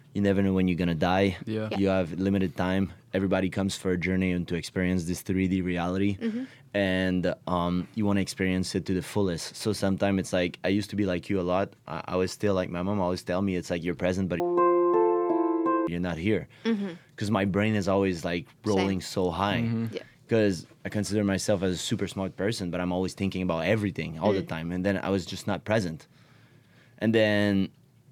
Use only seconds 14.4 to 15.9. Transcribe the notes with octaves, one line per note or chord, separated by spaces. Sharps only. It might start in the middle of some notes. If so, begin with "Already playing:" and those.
Already playing: F3
C5
A4
E4
C5